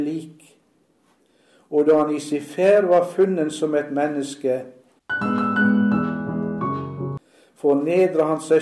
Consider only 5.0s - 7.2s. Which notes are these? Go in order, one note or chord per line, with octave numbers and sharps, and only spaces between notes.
F#6
G#2 G#3 B3 E6
E6
G#2 G#3 B3 F#6
E2 E3 G#3 E6
E2 E3 G#3
F#2 C#3 F#3 C#6
C#3 F#3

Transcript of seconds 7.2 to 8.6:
fornedra han seg